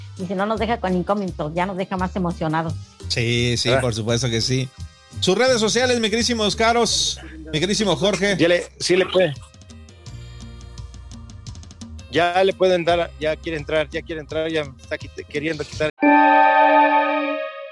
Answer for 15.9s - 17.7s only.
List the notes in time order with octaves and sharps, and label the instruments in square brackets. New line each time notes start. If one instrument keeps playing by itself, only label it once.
[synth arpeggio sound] D4 D7 [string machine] C#5 D#5 D#6 [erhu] G5 [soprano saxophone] A5